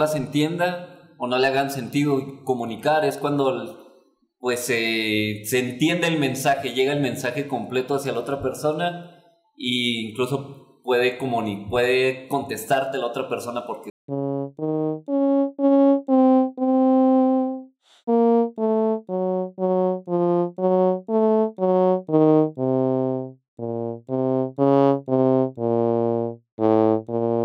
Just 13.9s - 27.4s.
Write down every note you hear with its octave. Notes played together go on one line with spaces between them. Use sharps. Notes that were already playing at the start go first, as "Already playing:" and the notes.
C#3
D#3
C#4
C#4
C4
C4
A#3
A3
F#3
F#3
F3
F#3
A3
F#3
D#3
C3
A#2
C3
C#3
C3
A#2
A2
A#2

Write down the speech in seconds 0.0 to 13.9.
las entienda o no le hagan sentido. Comunicar es cuando pues se entiende el mensaje, llega el mensaje completo hacia la otra persona e incluso puede, comuni puede contestarte la otra persona porque